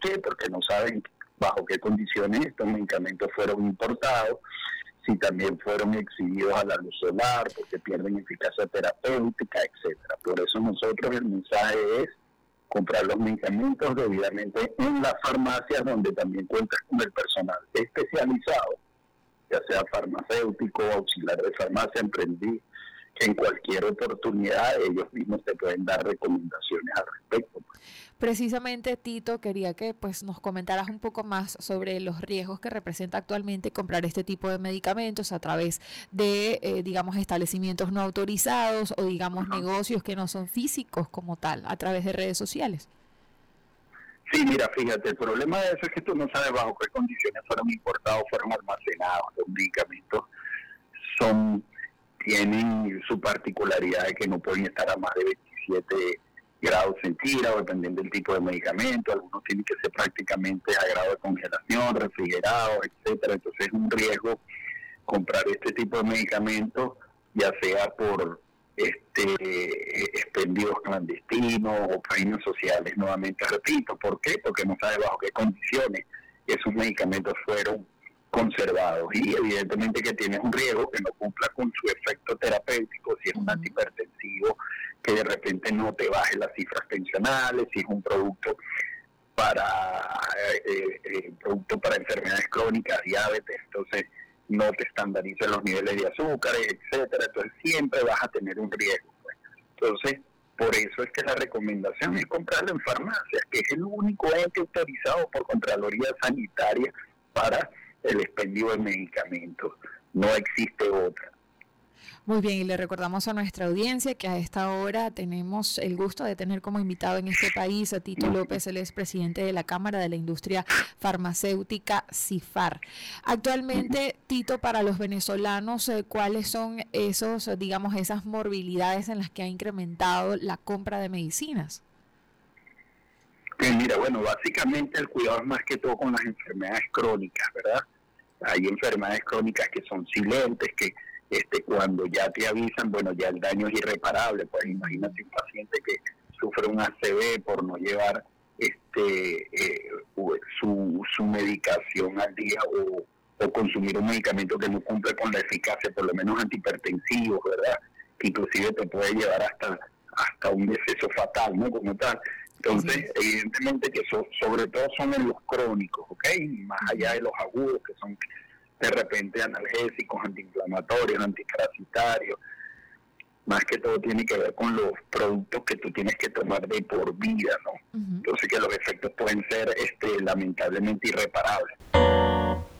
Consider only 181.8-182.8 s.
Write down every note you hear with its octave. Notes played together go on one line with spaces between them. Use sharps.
E2 F#3 A#3 D4 B4 C#5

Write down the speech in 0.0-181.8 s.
qué? Porque no saben bajo qué condiciones estos medicamentos fueron importados si también fueron exhibidos a la luz solar, porque pierden eficacia terapéutica, etcétera. Por eso nosotros el mensaje es comprar los medicamentos debidamente en las farmacias donde también cuentas con el personal especializado, ya sea farmacéutico, auxiliar de farmacia, que en cualquier oportunidad ellos mismos te pueden dar recomendaciones al respecto. Precisamente, Tito, quería que pues nos comentaras un poco más sobre los riesgos que representa actualmente comprar este tipo de medicamentos a través de, eh, digamos, establecimientos no autorizados o, digamos, negocios que no son físicos como tal, a través de redes sociales. Sí, mira, fíjate, el problema de eso es que tú no sabes bajo qué condiciones fueron importados, fueron almacenados. Los medicamentos son tienen su particularidad de que no pueden estar a más de 27 grados centígrados, dependiendo del tipo de medicamento, algunos tienen que ser prácticamente a grado de congelación, refrigerados, etcétera, entonces es un riesgo comprar este tipo de medicamentos, ya sea por este expendidos clandestinos o páginas sociales, nuevamente repito, ¿por qué? Porque no sabe bajo qué condiciones esos medicamentos fueron conservados y evidentemente que tienes un riesgo que no cumpla con su efecto terapéutico, si es un antihipertensivo que de repente no te baje las cifras pensionales, si es un producto para eh, eh, producto para enfermedades crónicas, diabetes, entonces no te estandaricen los niveles de azúcar, etcétera, entonces siempre vas a tener un riesgo. Pues. Entonces, por eso es que la recomendación es comprarlo en farmacias, que es el único ente autorizado por Contraloría Sanitaria para el expendio de medicamentos. No existe otra. Muy bien, y le recordamos a nuestra audiencia que a esta hora tenemos el gusto de tener como invitado en este país a Tito López, el presidente de la Cámara de la Industria Farmacéutica CIFAR. Actualmente, Tito, para los venezolanos, eh, ¿cuáles son esos, digamos, esas morbilidades en las que ha incrementado la compra de medicinas? mira, bueno, básicamente el cuidado es más que todo con las enfermedades crónicas, ¿verdad? Hay enfermedades crónicas que son silentes, que este, cuando ya te avisan, bueno, ya el daño es irreparable. Pues imagínate un paciente que sufre un ACV por no llevar este eh, su, su medicación al día o, consumir un medicamento que no cumple con la eficacia, por lo menos antihipertensivo, ¿verdad? Que inclusive te puede llevar hasta hasta un deceso fatal, ¿no? Como tal. Entonces, evidentemente que sobre todo son en los crónicos, ¿ok? Más allá de los agudos, que son de repente analgésicos, antiinflamatorios, antiparasitarios. Más que todo tiene que ver con los productos que tú tienes que tomar de por vida, ¿no? Entonces que los efectos pueden ser este lamentablemente irreparables,